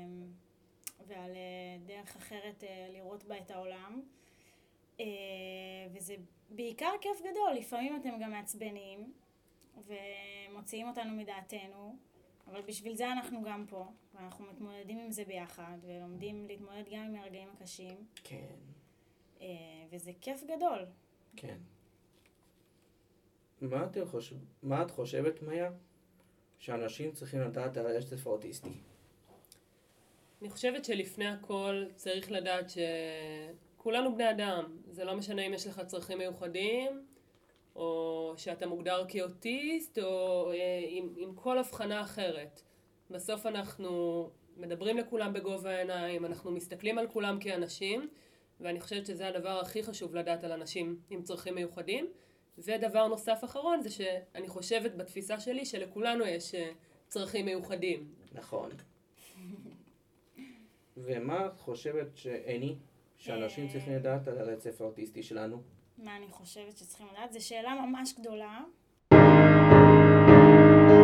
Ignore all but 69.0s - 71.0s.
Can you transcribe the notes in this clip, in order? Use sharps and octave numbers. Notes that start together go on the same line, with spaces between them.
G#1 G#2 G#3 D4
G#1 G#2 G#3 D4
G#1 G#2 G#3 D4
G#3